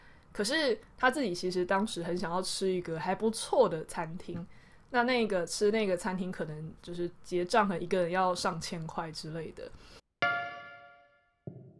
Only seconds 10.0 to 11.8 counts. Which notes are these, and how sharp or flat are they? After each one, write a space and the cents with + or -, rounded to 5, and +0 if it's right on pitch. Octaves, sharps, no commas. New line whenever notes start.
D5 -35 F5 +0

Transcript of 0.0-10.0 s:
可是他自己其实当时很想要吃一个还不错的餐厅，那那个吃那个餐厅可能就是结账了一个人要上千块之类的，